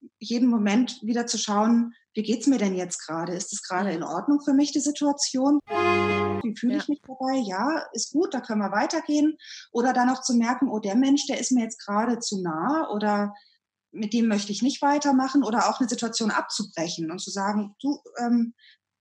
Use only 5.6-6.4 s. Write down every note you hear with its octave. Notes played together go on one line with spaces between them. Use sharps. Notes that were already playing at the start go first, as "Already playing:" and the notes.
G2 G3 F4 G#4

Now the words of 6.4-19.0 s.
Wie fühle ja. ich mich dabei? Ja, ist gut, da können wir weitergehen. Oder dann auch zu merken, oh, der Mensch, der ist mir jetzt gerade zu nah oder mit dem möchte ich nicht weitermachen oder auch eine Situation abzubrechen und zu sagen, du, ähm,